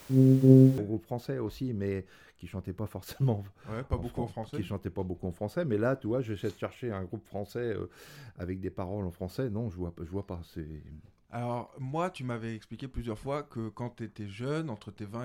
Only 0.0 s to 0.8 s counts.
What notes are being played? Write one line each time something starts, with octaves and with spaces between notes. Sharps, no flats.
C3
C3